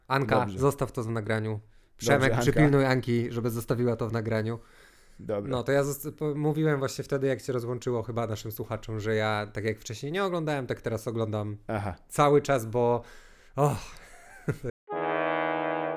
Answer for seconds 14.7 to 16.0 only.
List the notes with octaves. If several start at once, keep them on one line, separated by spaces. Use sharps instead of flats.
E2 D#3 G#4